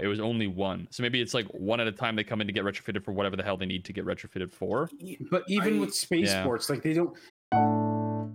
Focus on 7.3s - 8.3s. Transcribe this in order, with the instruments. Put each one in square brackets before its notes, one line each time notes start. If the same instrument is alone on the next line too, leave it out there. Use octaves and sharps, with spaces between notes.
[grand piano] A2 A3 D4 F#5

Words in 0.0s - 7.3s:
It was only one. So maybe it's like one at a time they come in to get retrofitted for whatever the hell they need to get retrofitted for. But even I- with spaceports, like they don't,